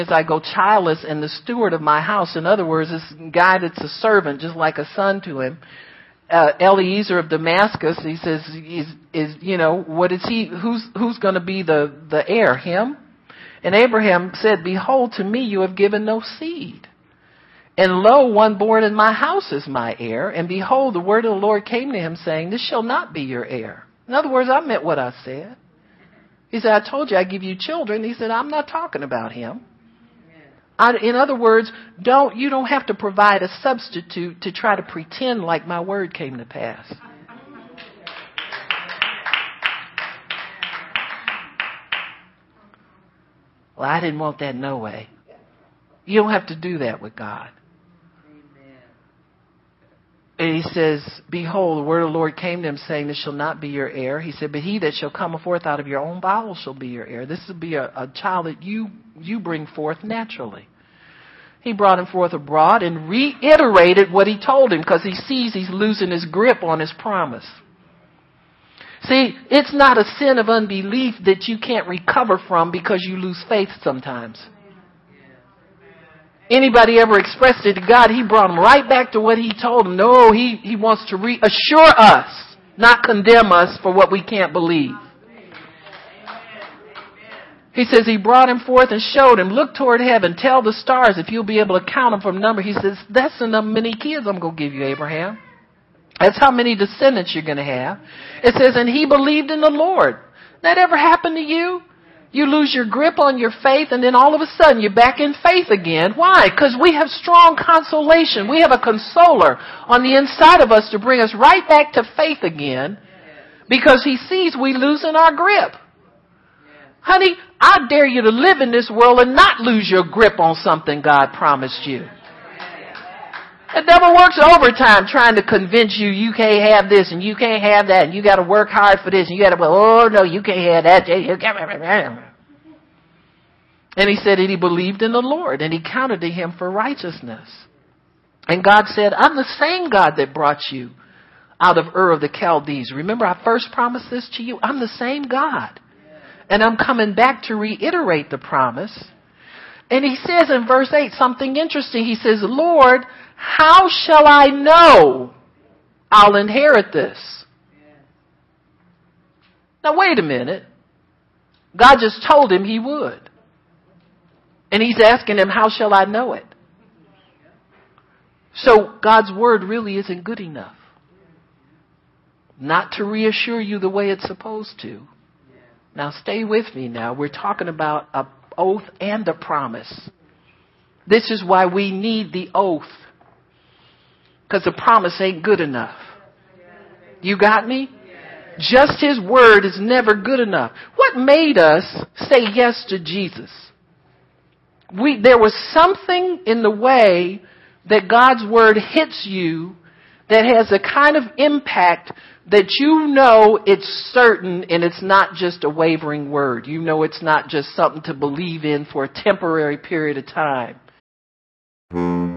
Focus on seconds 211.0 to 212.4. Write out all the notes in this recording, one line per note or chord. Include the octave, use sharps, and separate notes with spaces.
F2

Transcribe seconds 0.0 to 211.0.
as I go childless and the steward of my house? In other words, this guy that's a servant, just like a son to him. Uh, Eliezer of Damascus, he says, is, is, you know, what is he, who's, who's gonna be the, the heir? Him? And Abraham said, behold, to me you have given no seed. And lo, one born in my house is my heir. And behold, the word of the Lord came to him saying, this shall not be your heir. In other words, I meant what I said. He said, I told you I give you children. He said, I'm not talking about him. I, in other words, don't, you don't have to provide a substitute to try to pretend like my word came to pass. Well, I didn't want that no way. You don't have to do that with God. And he says, Behold, the word of the Lord came to him saying, This shall not be your heir. He said, But he that shall come forth out of your own bowels shall be your heir. This will be a, a child that you, you bring forth naturally. He brought him forth abroad and reiterated what he told him because he sees he's losing his grip on his promise. See, it's not a sin of unbelief that you can't recover from because you lose faith sometimes anybody ever expressed it to God, he brought them right back to what he told them. No, he, he wants to reassure us, not condemn us for what we can't believe. He says he brought him forth and showed him, look toward heaven, tell the stars if you'll be able to count them from number. He says, that's enough many kids I'm going to give you, Abraham. That's how many descendants you're going to have. It says, and he believed in the Lord. That ever happened to you? You lose your grip on your faith and then all of a sudden you're back in faith again. Why? Because we have strong consolation. We have a consoler on the inside of us to bring us right back to faith again because he sees we losing our grip. Honey, I dare you to live in this world and not lose your grip on something God promised you. The devil works overtime trying to convince you you can't have this and you can't have that and you got to work hard for this and you got to well oh no you can't have that. And he said that he believed in the Lord and he counted to him for righteousness. And God said, I'm the same God that brought you out of Ur of the Chaldees. Remember I first promised this to you? I'm the same God. And I'm coming back to reiterate the promise. And he says in verse 8 something interesting. He says, Lord, how shall I know I'll inherit this? Now wait a minute. God just told him he would. And he's asking him, how shall I know it? So God's word really isn't good enough. Not to reassure you the way it's supposed to. Now stay with me now. We're talking about a oath and a promise. This is why we need the oath. Because the promise ain't good enough. You got me? Just His word is never good enough. What made us say yes to Jesus? We, there was something in the way that God's word hits you that has a kind of impact that you know it's certain and it's not just a wavering word. You know it's not just something to believe in for a temporary period of time.